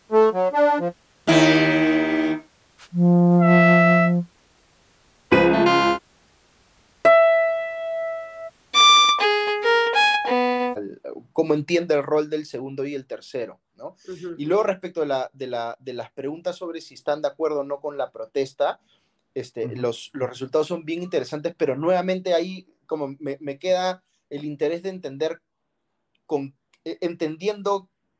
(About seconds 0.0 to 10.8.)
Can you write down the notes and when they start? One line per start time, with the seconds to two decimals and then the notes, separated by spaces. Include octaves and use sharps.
0.12 A3
0.33 F#3
0.53 D4
0.80 F3
1.27 D#2 D#3 E4
2.93 F3
3.41 E5
5.32 C#2 F3 B4 D#7
5.53 A3
5.66 F4
7.05 E5
8.75 D6
9.20 G#4
9.63 A#4
9.95 G#5
10.27 B3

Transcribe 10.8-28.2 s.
cómo entiende el rol del segundo y el tercero, ¿no? Y luego respecto de, la, de, la, de, las preguntas sobre si están de acuerdo o no con la protesta, este, los, los resultados son bien interesantes, pero nuevamente ahí como me, me queda el interés de entender, con, eh, entendiendo